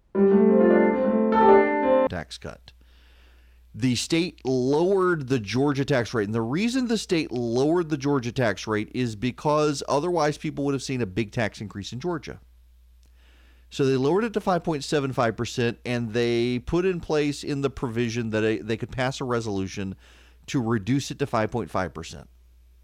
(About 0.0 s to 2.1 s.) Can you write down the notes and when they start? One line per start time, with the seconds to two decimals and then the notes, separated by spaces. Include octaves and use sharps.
0.15 G3
0.31 A3
0.49 C4
0.60 F4
0.70 D4
0.93 C4
1.04 A3
1.32 A4
1.41 G4
1.49 D4
1.83 C4